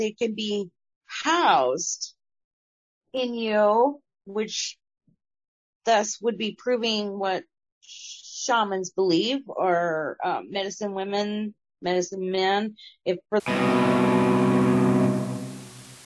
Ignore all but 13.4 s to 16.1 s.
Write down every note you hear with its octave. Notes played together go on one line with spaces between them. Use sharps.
C2 B2